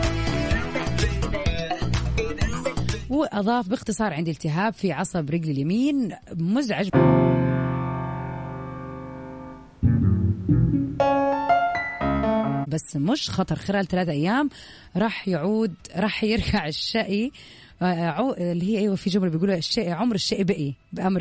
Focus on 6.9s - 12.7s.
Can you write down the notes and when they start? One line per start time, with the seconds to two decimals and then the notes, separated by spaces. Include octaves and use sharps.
6.93 D#2 C3 F3
9.83 F2 A#2 C#3
10.01 F#2 A2
10.49 A#1 B2 E3 D4
10.73 C#4
11.00 C#4
11.32 A5
11.49 F5
11.75 B6
12.01 C#2
12.23 A3
12.44 C#3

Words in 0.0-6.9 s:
وأضاف باختصار عندي التهاب في عصب رجلي اليمين. مزعج